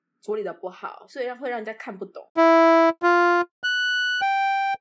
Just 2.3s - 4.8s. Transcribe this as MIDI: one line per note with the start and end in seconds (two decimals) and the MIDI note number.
2.37 2.89 64
3.03 3.41 65
3.64 4.21 90
4.21 4.74 79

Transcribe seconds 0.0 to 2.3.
处理的不好，所以让会让人家看不懂。